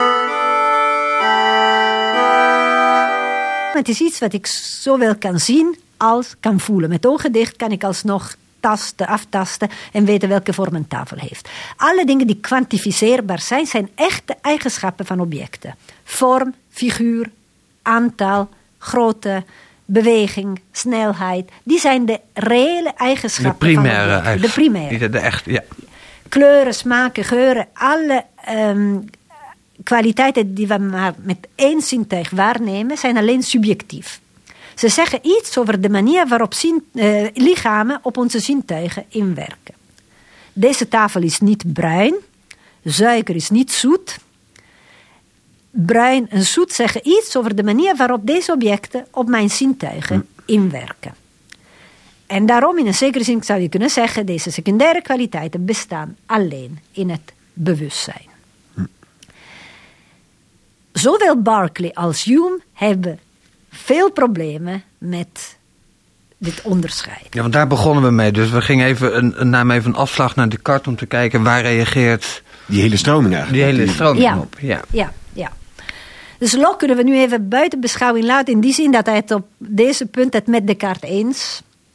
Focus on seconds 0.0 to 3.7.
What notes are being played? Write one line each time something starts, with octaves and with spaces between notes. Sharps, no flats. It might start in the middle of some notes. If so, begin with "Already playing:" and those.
Already playing: B3 A4 B5
D4 A4 D6
D6
A3 G4 B5
B3 E4 G4 G5
D4 G4